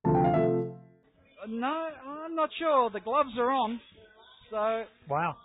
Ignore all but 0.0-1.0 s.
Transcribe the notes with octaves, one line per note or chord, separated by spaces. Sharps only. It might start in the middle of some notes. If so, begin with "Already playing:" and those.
D2 C3 F3 A3 A5
G5
F5
C3 F3 A3 E5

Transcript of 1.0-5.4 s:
no, I'm not sure. The gloves are on, so wow.